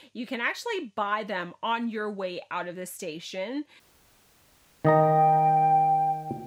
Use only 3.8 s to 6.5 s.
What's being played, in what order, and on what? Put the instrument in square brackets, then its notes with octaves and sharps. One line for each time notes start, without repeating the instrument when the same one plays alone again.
[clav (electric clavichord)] D#3 D#5 A#5 [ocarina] G5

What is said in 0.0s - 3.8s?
You can actually buy them on your way out of the station.